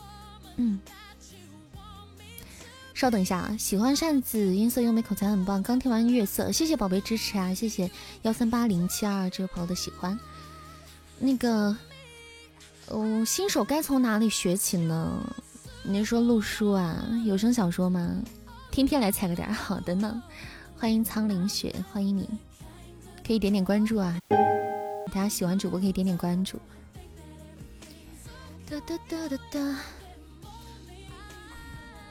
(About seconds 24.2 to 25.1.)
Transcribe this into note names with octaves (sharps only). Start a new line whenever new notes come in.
G#4 D#5 G5